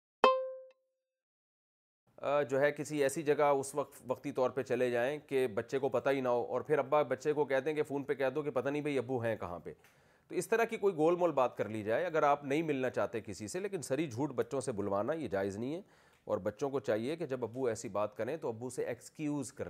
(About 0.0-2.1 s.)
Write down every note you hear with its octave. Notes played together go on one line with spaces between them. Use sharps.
C5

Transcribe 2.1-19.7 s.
جو ہے کسی ایسی جگہ اس وقت وقتی طور پہ چلے جائیں کہ بچے کو پتہ ہی نہ ہو اور پھر ابا بچے کو کہتے دیں کہ فون پہ کہہ دو کہ پتہ نہیں بھائی ابو ہیں کہاں پہ تو اس طرح کی کوئی گول مول بات کر لی جائے اگر آپ نہیں ملنا چاہتے کسی سے لیکن سری جھوٹ بچوں سے بلوانا یہ جائز نہیں ہے اور بچوں کو چاہیے کہ جب ابو ایسی بات کریں تو ابو سے ایکسکیوز کر